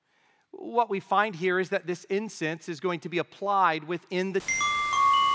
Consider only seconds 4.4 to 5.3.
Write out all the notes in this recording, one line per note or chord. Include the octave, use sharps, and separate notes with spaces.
C7
D6
C#6
F#7